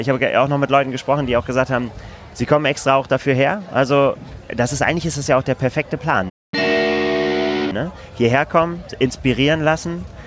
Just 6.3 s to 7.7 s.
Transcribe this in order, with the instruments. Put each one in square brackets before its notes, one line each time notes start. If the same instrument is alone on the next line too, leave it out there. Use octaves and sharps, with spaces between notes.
[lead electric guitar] D4 F#4 [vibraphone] A#4 E5